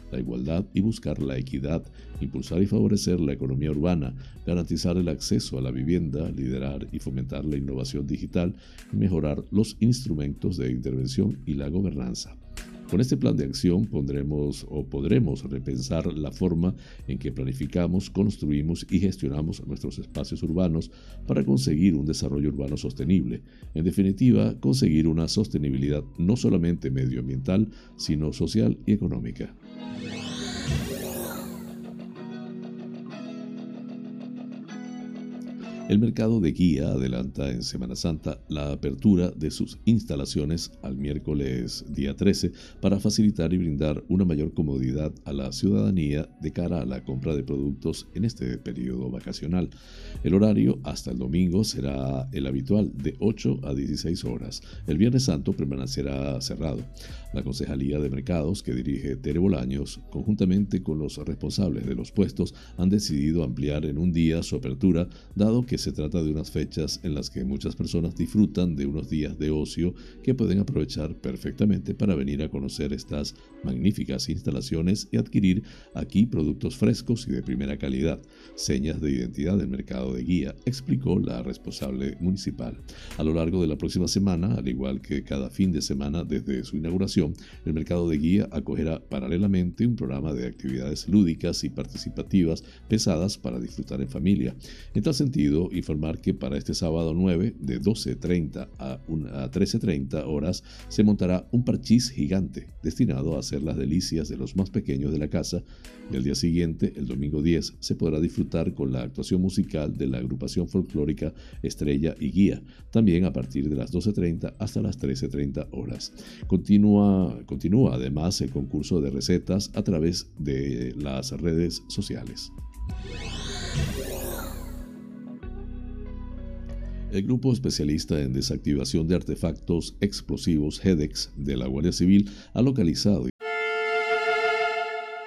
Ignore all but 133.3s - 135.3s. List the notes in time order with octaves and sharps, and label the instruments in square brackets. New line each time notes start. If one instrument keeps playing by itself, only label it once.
[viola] A4 F5